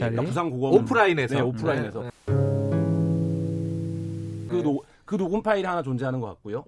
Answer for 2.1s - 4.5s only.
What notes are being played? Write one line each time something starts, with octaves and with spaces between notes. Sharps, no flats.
G#2 C#3
E3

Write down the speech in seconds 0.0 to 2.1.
그러니까 부산 고검 오프라인에서 네, 오프라인에서 네.